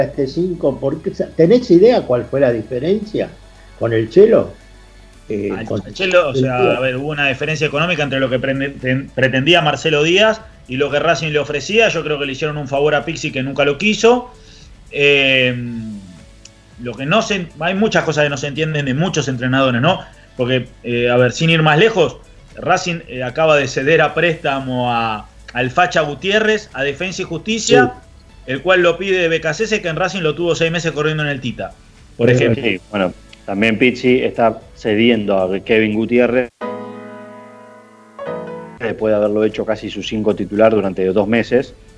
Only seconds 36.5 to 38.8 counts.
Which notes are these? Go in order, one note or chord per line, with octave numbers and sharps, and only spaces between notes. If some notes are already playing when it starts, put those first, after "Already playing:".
A2 G#3 B3 B4 D#5
C#5
F#2 E3 A3 B4 D#5
B4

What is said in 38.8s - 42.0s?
después de haberlo hecho casi su cinco titular durante dos meses,